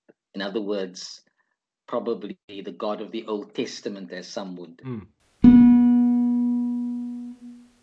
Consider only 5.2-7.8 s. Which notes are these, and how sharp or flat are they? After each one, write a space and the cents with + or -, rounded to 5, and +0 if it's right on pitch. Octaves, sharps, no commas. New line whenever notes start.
B3 -30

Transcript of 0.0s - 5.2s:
In other words, probably the God of the Old Testament, as some would mm.